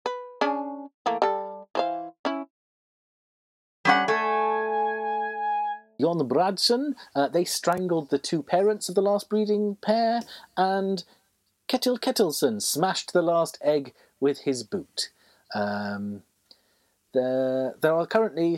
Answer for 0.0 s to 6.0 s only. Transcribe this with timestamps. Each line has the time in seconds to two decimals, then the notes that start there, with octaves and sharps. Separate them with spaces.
0.06 B4
0.41 C#4 D4 G#4
1.06 E3 A3 A#3
1.22 G3 A4
1.75 E3 C5 F5
2.25 C#4 E4
3.85 G3 C#4 F#5
4.08 A3 G#5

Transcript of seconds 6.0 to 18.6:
Jon Bradson. Uh, they strangled the two parents of the last breeding pair, and Ketil Ketilson smashed the last egg with his boot. Um, there, there are currently